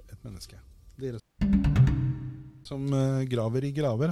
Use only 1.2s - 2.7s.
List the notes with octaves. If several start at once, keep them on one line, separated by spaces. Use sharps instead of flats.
G3
C#4
D3
C3
D#4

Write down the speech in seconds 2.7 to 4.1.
som eh, graver i graver,